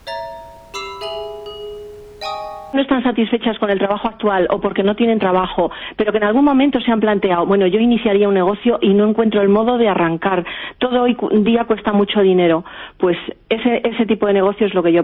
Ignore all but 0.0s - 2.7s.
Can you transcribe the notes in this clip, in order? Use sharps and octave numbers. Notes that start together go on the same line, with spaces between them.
C#5 E5 A#5 A6
G4 B5 D6 E6 C7 F7
G#4 E5 G#5 F7 F#7
G#4
D#5 G5 G#5 C#6 D#6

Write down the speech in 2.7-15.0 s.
no están satisfechas con el trabajo actual o porque no tienen trabajo, pero que en algún momento se han planteado, bueno, yo iniciaría un negocio y no encuentro el modo de arrancar. Todo hoy día cuesta mucho dinero. Pues ese, ese tipo de negocio es lo que yo